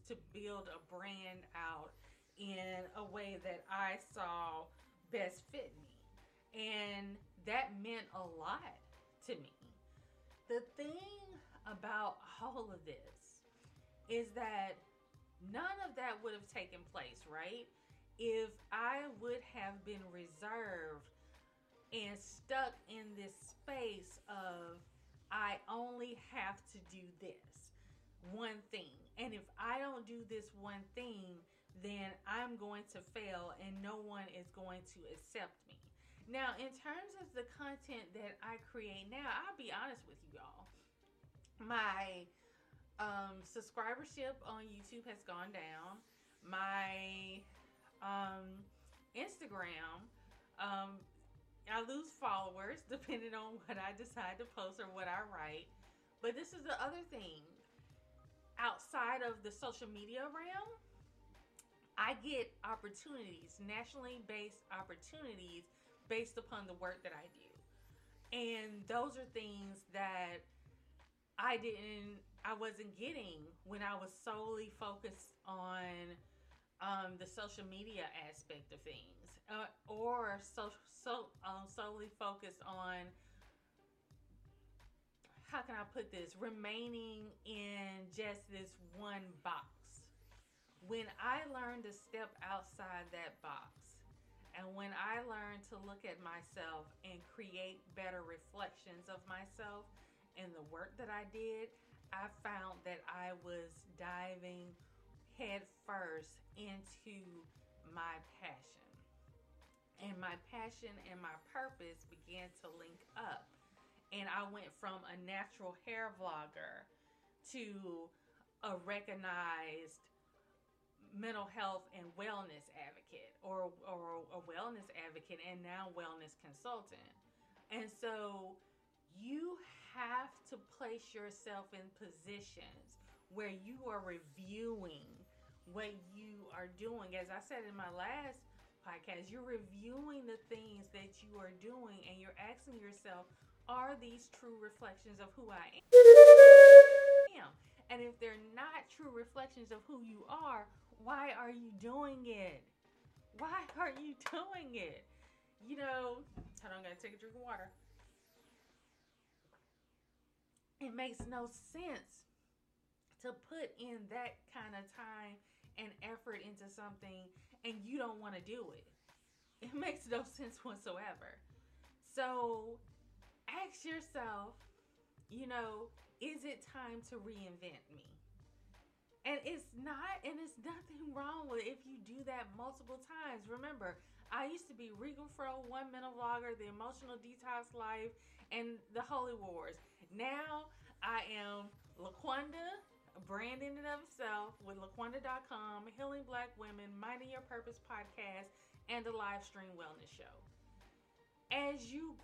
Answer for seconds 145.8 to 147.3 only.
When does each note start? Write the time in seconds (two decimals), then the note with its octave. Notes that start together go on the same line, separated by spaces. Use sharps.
145.93 B4
146.04 A#4
146.15 D5
146.26 D5
146.37 C#5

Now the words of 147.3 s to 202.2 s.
am? And if they're not true reflections of who you are, why are you doing it? Why are you doing it? You know, hold on, I gotta take a drink of water. It makes no sense to put in that kind of time and effort into something and you don't want to do it. It makes no sense whatsoever. So ask yourself, you know, is it time to reinvent me? And it's not, and it's nothing wrong with if you do that multiple times. Remember, I used to be Regal Fro, One Minute Vlogger, The Emotional Detox Life, and The Holy Wars. Now I am Laqwanda, brand in and of itself with Laqwanda.com, Healing Black Women, Minding Your Purpose podcast, and the live stream wellness show. As you